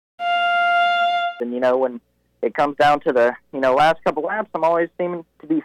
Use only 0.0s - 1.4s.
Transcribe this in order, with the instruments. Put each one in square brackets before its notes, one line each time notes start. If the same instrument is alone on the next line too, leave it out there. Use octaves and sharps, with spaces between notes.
[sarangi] F5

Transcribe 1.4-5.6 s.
And you know, when it comes down to the you know last couple laps, I'm always seeming to be